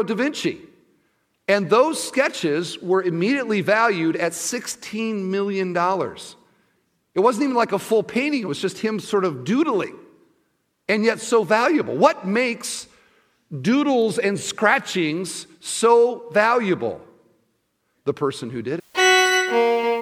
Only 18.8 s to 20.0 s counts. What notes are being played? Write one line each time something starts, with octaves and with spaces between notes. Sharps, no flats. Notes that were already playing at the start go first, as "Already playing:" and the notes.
F#4 B6
A#3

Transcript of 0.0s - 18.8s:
da Vinci. And those sketches were immediately valued at $16 million. It wasn't even like a full painting, it was just him sort of doodling, and yet so valuable. What makes doodles and scratchings so valuable? The person who did